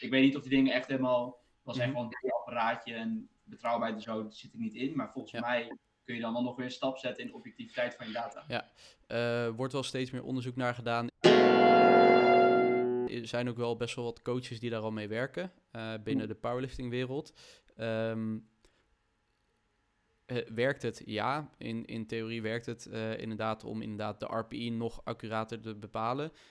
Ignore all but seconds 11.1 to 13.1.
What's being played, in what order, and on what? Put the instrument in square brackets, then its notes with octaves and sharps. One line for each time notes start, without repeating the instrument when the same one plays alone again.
[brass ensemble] F#1 F5 [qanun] B2 G#3 A3